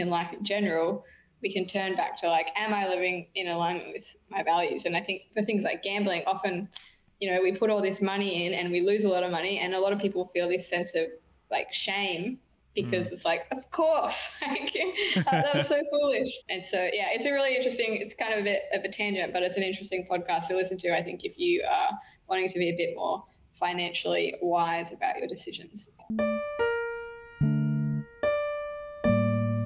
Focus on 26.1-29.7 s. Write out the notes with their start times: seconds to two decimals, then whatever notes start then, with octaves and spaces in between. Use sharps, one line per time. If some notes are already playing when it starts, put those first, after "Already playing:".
Already playing: A3
26.19 D5
26.59 A#4
27.41 D3 A3 D4
28.23 D5
29.04 A2 G3 A#3 D5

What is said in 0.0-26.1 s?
in life in general, we can turn back to like, am I living in alignment with my values? And I think the things like gambling often you know, we put all this money in and we lose a lot of money, and a lot of people feel this sense of like shame because mm. it's like, of course, like, that was so foolish. And so, yeah, it's a really interesting, it's kind of a bit of a tangent, but it's an interesting podcast to listen to, I think, if you are wanting to be a bit more financially wise about your decisions.